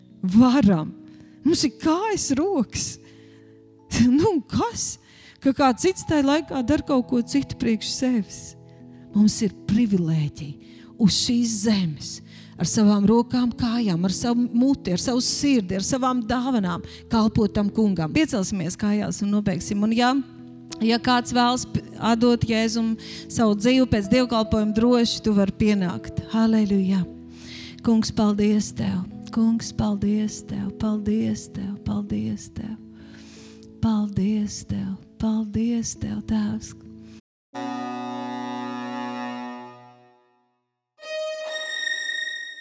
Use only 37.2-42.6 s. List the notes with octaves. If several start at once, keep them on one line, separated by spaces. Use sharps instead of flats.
B2 C#4
D#5
A#6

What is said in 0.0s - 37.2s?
varam Mums ir kājas, rokas. nu, kas? Ka kāds cits tajā laikā dara kaut ko citu priekš sevis. Mums ir privilēģija uz šīs zemes ar savām rokām, kājām, ar savu muti, ar savu sirdi, ar savām dāvanām kalpot tam kungam. Piecelsimies kājās un nobeigsim. Un, ja, ja kāds vēlas atdot Jēzum savu dzīvi pēc dievkalpojuma, droši tu vari pienākt. Halleluja! Kungs, paldies Tev! Kungs, paldies Tev, paldies Tev, paldies Tev. Paldies Tev, paldies Tev, Tēvs.